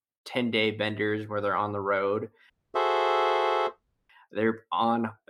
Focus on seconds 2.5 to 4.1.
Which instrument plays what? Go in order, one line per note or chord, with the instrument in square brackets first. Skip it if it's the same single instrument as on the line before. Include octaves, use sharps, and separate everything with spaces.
[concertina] F#4 G#4 A4 C5 E5